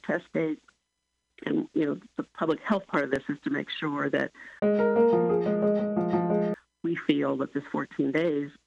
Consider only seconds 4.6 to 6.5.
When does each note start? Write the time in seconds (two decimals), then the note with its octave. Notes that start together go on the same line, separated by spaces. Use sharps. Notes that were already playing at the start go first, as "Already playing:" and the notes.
4.62 G#3
4.79 A#4
4.96 A#3
5.13 F3
5.29 G#4
5.46 G#3
5.62 G#3
5.79 G#3
5.97 F3
6.13 F3
6.30 G#3